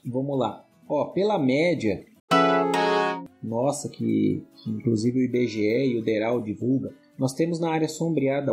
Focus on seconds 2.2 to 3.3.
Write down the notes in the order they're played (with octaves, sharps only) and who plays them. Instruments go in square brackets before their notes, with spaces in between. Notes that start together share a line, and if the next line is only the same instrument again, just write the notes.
[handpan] F3 C#4 [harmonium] G#4 A4 [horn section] B4 [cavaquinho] E5 F#5 C#6
[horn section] G#3 F#4 [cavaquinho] A#5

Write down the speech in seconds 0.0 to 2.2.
Vamos lá. Ó, pela média,